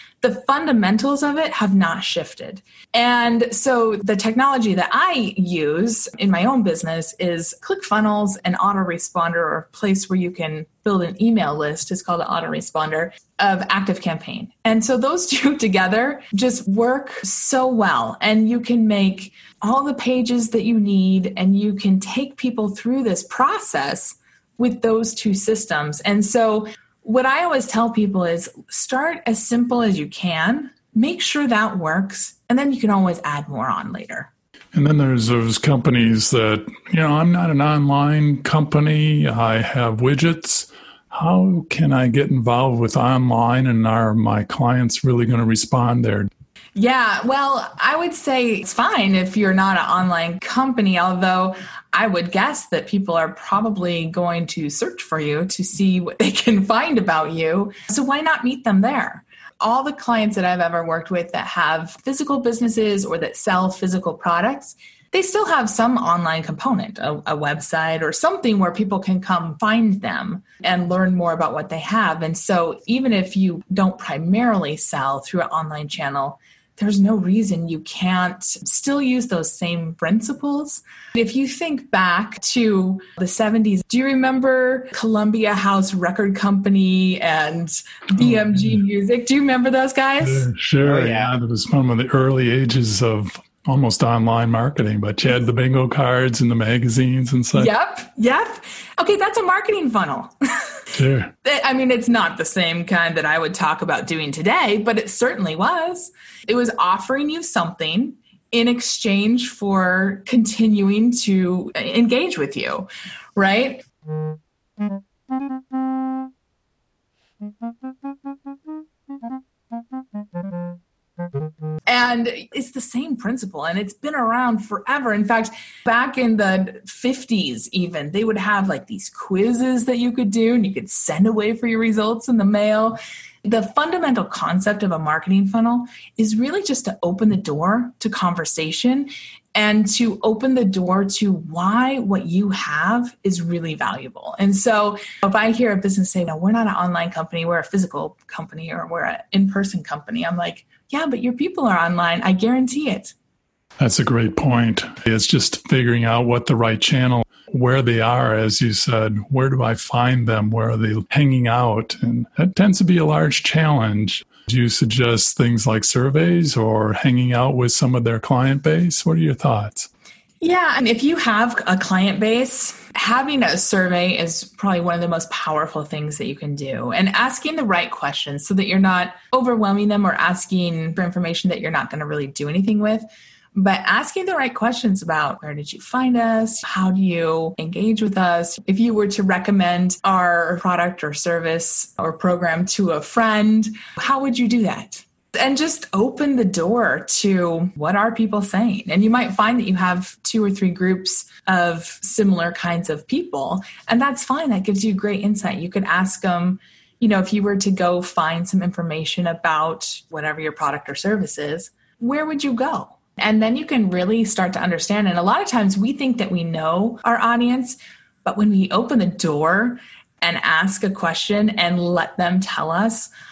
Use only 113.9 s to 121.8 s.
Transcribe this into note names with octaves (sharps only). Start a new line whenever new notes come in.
D#3
G#3
G3
C4
C#4
C4
C4
G#3
A#3
C4
C#4
C#4
C#4
D#4
C#4
A#3
C4
A#3
C4
G#3
F3
G3
F3
F3
C#3
D#3
D#3